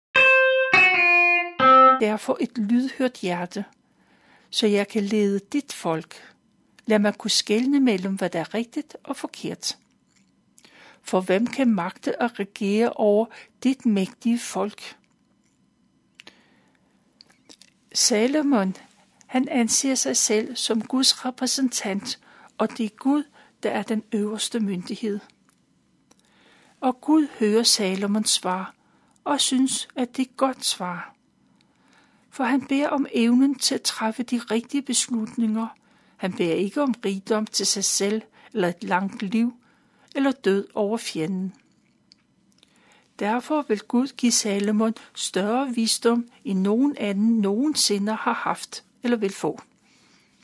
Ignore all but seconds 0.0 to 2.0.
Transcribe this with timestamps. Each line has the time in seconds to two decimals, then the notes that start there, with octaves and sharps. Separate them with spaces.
0.16 C5
0.74 F#4
0.94 F4
1.60 C4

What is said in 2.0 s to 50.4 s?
derfor et lydhørt hjerte, så jeg kan lede dit folk. Lad mig kunne skelne mellem, hvad der er rigtigt og forkert. For hvem kan magte at regere over dit mægtige folk? Salomon, han anser sig selv som Guds repræsentant, og det er Gud, der er den øverste myndighed. Og Gud hører Salomons svar og synes, at det er godt svar. For han beder om evnen til at træffe de rigtige beslutninger. Han beder ikke om rigdom til sig selv eller et langt liv eller død over fjenden. Derfor vil Gud give Salomon større visdom, end nogen anden nogensinde har haft eller vil få.